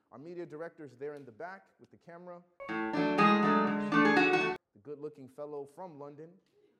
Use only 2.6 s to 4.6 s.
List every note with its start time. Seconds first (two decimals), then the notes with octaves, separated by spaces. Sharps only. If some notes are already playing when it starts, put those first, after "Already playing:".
Already playing: C#5
2.69 A2
2.93 F#3 A3 D4
3.18 A2 G#3 G#4
3.43 F#3 A3 D4
3.67 D3
3.92 A3 D4
4.05 G#4
4.16 D3 F#4
4.33 F#4
4.41 A3